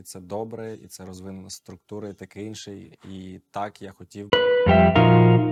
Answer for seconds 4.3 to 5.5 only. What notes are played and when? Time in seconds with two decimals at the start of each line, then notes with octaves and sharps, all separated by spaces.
4.33 B4
4.66 F2 G3 G4 E5
4.95 A#2 F3 D#4 F4 F#4 A#4